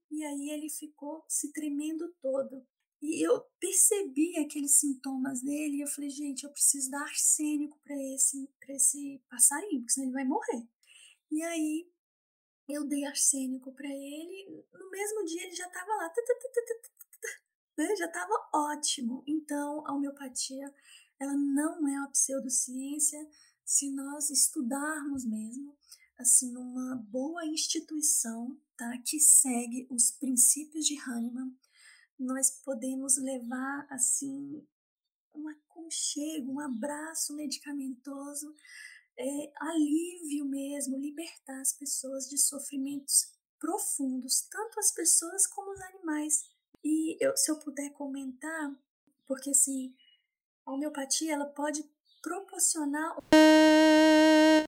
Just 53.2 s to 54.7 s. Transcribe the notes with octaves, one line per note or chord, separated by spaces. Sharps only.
D#4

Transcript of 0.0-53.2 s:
e aí ele ficou se tremendo todo. E eu percebi aqueles sintomas dele e eu falei, gente, eu preciso dar arsênico para esse, esse passarinho, porque senão ele vai morrer. E aí eu dei arsênico para ele, no mesmo dia ele já estava lá, né? já estava ótimo. Então, a homeopatia, ela não é uma pseudociência se nós estudarmos mesmo assim numa boa instituição, tá, que segue os princípios de Hahnemann, nós podemos levar assim um aconchego, um abraço medicamentoso, é, alívio mesmo, libertar as pessoas de sofrimentos profundos, tanto as pessoas como os animais. E eu, se eu puder comentar, porque assim, a homeopatia ela pode proporcionar